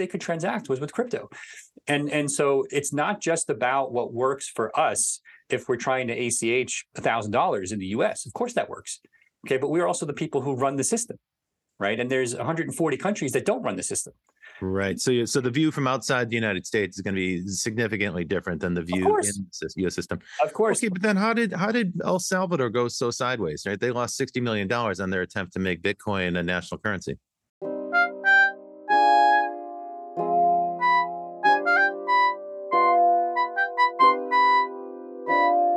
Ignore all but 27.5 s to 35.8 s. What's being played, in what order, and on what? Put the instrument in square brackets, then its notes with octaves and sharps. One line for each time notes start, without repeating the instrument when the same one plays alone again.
[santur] G3 C4 D#4
[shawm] F5
G5
[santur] D4 F4 G#4 [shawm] G#5
[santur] F3 G#3 C4
[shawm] B5
[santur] G3 D4 G4 C5 [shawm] G#5
[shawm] F5
G5
B5
[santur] B3 F4 B4 D#5 [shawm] C6
[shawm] B5
G5
B5
[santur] C4 D#4 G4 B4 [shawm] C6
[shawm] B5
[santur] D4 F4 C5 D#5 [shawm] B5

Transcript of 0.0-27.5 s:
they could transact was with crypto. And, and so it's not just about what works for us if we're trying to ACH $1,000 in the US. Of course that works. Okay, but we're also the people who run the system, right? And there's 140 countries that don't run the system. Right. So, so the view from outside the United States is going to be significantly different than the view in the U.S. system. Of course. Okay, but then how did how did El Salvador go so sideways? Right, they lost 60 million dollars on their attempt to make Bitcoin a national currency.